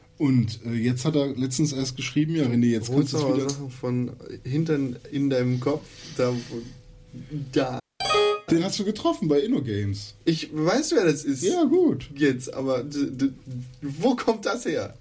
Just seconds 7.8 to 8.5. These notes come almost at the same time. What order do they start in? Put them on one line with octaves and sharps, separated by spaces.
G5 C#5 D#5 G#4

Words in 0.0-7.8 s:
Und äh, jetzt hat er letztens erst geschrieben, ja René, jetzt kannst du es wieder... Sachen von hinten in deinem Kopf, da, da.